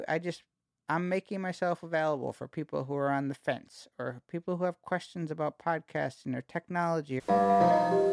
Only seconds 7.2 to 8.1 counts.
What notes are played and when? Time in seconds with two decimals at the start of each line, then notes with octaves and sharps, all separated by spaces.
7.29 G2 F5
7.50 F5
7.60 F3 D#4
7.71 D#5
7.91 G4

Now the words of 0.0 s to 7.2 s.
I just I'm making myself available for people who are on the fence or people who have questions about podcasting or technology